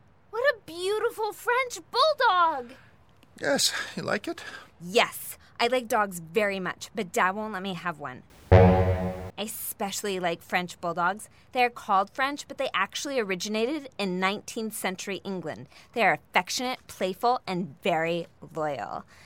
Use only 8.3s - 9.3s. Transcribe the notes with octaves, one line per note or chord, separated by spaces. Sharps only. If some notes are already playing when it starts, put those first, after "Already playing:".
F#2